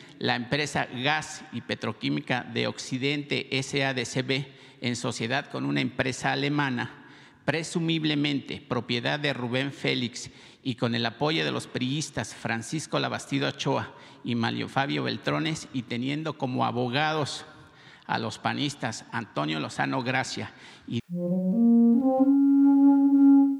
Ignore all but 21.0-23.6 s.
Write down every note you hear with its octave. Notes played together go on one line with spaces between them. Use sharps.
F3
F#3
F#3
A#3
C#4
C4
C#4
C#4